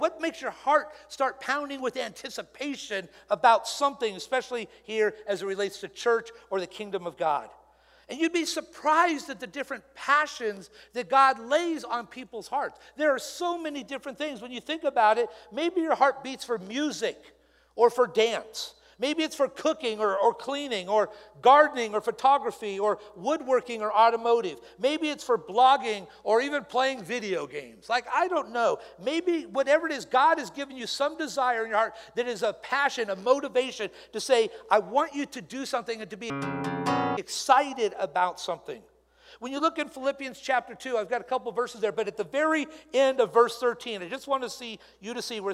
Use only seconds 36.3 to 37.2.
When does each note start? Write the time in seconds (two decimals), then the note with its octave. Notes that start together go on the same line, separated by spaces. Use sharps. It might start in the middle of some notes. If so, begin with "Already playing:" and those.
Already playing: C#3
36.42 F2
36.64 F2
36.86 A#2 B3 C#4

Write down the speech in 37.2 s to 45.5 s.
excited about something. When you look in Philippians chapter 2, I've got a couple verses there, but at the very end of verse 13, I just want to see you to see where